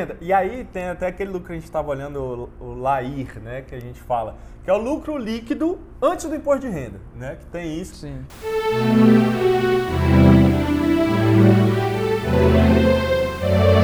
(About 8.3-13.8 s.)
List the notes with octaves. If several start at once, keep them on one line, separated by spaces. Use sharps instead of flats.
A4
B2 A3
G4
F#4
E2 C3 G3 E4
D4
E4
A2 G3
F#4
G4
A4
E2 C3 F#3 A3 B4
C5
F#2 F#3 A3 D5